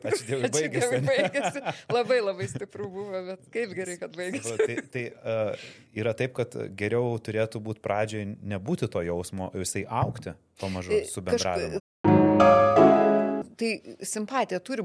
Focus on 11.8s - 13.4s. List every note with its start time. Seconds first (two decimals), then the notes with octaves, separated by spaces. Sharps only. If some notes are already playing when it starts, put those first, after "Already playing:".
12.04 G#2 F#3
12.40 C#5 F5 D6 D#6
12.76 G#3 C#4 E4 F#4 G#4 E5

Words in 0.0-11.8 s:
ačiū Dievui, ačiū baigėsi. Dievui baigėsi. Labai labai stipru buvo, bet kaip gerai, kad baigėsi. tai tai uh, yra taip, kad geriau turėtų būti pradžioje nebūti to jausmo, jisai aukti pamažu e, su bendravimu.